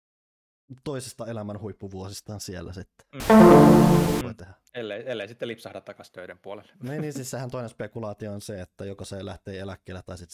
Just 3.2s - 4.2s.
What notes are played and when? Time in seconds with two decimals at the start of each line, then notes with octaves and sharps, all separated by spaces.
3.30 A3
3.40 F3
3.51 D3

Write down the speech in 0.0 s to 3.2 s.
toisesta elämän huippuvuosistaan siellä sitten Mm.